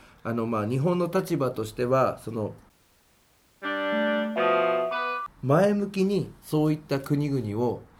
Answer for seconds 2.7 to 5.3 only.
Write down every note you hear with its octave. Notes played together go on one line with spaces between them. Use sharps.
G3 D4
A3
B2 F3 E5 D#6
B3 B4 D6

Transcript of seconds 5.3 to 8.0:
前向きにそういった国々を